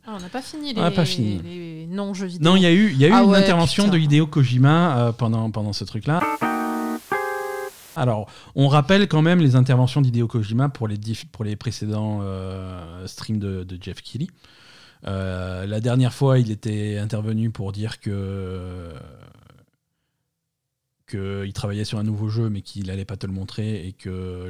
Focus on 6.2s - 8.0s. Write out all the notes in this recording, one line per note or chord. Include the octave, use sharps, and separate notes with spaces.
D4 D#4 A4
A3 A#3 D#4 F#4 C#5 G5
G4 G#4 C5